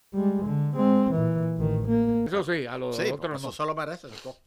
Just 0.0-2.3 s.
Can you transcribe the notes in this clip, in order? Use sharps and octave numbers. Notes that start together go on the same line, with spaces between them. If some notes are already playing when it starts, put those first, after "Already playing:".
G3 G#3
D3
G#3 C4
A#2 E3
A1 D#3
A#3